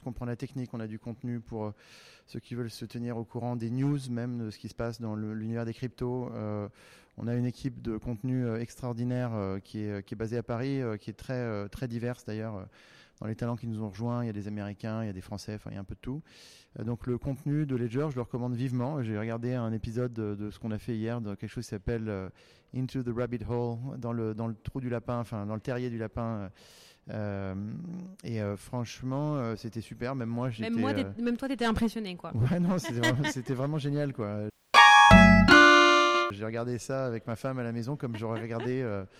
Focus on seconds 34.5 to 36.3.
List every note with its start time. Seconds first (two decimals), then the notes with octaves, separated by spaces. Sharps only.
34.74 G#5 A#5 C#6 D6
35.11 G1 F#3 A3 E5
35.48 C#4 D4 F4 D5 F6 F#6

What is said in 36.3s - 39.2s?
J'ai regardé ça avec ma femme à la maison, comme j'aurais regardé